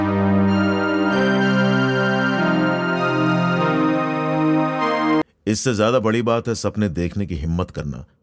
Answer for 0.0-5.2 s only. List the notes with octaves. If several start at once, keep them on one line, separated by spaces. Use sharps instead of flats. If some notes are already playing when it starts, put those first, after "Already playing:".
Already playing: G2 G3 D#4
F6
C3 G3 C4 G6
F6
C3 F3 D#4
D#6
D#6
D#3 C4 D#4
D#3 A#3 D#4 C6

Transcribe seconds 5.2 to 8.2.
इससे ज़्यादा बड़ी बात है सपने देखने की हिम्मत करना